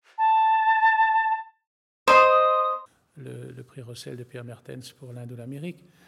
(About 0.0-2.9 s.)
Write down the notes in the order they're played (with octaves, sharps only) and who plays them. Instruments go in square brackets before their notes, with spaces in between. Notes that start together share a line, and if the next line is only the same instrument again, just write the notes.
[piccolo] A5
[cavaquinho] C5 D#5 C6 [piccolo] D#6